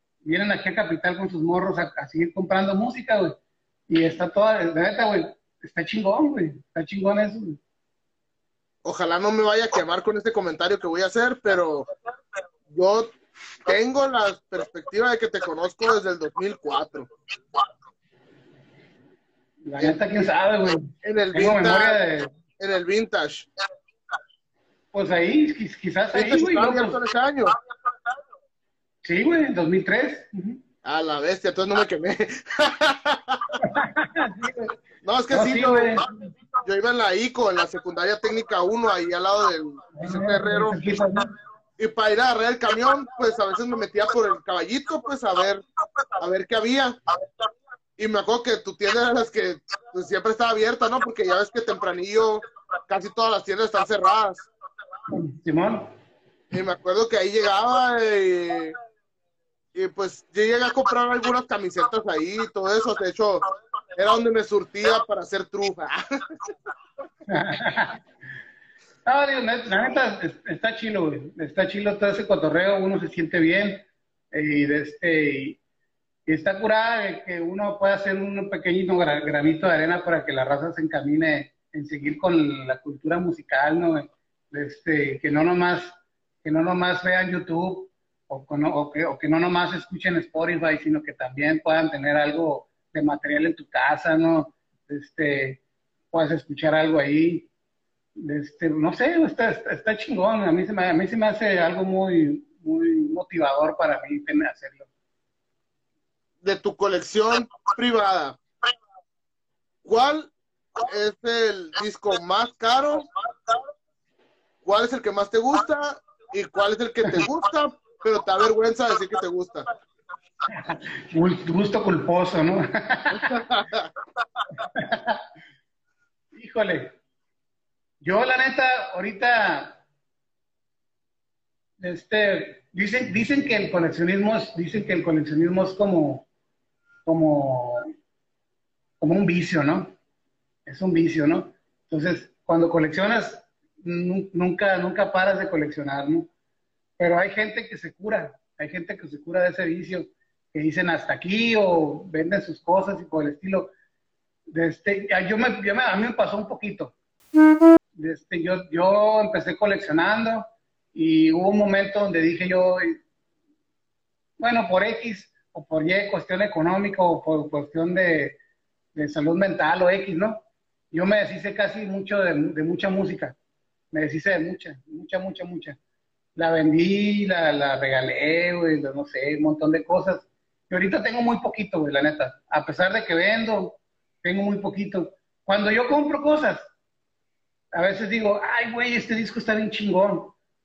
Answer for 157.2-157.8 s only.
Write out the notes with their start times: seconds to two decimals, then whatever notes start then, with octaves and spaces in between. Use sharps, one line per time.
157.34 D#4
157.60 E4